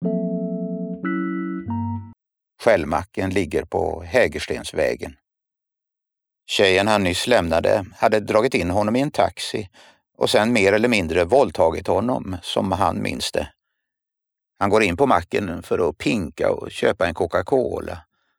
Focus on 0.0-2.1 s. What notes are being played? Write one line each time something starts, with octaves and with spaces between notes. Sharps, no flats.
F3 F#3 A#3 C4 A4 E5
F#3 C#4 E4 E6 F#6 B6
G2 A#3 A#5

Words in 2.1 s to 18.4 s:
Skällmacken ligger på Hägerstensvägen. Tjejen han nyss lämnade hade dragit in honom i en taxi och sen mer eller mindre våldtagit honom, som han minns det. Han går in på macken för att pinka och köpa en Coca-Cola.